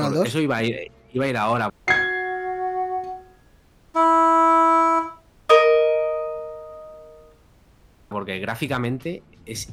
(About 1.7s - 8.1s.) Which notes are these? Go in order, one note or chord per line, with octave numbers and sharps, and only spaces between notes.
F#4 G#6 C7
E4
A#4 D#5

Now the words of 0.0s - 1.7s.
al Por- 2? Eso iba a, ir, iba a ir ahora,